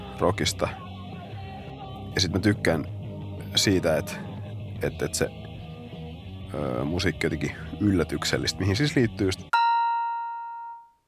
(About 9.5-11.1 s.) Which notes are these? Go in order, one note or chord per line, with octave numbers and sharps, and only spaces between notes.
A#5 F6